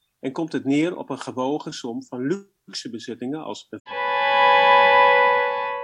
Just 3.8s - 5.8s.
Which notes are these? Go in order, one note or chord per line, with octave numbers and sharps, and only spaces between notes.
B4 C#5 G#5 A5 B5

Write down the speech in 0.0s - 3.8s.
en komt het neer op een gewogen som van luxe bezittingen als een